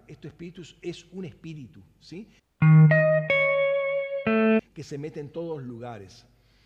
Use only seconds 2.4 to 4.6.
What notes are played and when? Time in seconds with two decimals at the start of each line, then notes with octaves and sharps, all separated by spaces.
2.62 D#3
2.91 D#5
3.30 C#5
4.27 A3